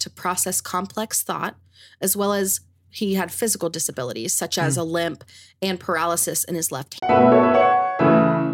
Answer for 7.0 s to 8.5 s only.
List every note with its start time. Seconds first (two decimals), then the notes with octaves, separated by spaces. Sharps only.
7.02 F#5
7.09 B2 A3 B4 E5
7.20 B4 E5
7.32 A4 C#5
7.43 B4 E5
7.54 C#5 F#5
7.99 C#3 E3 A3 B4 E5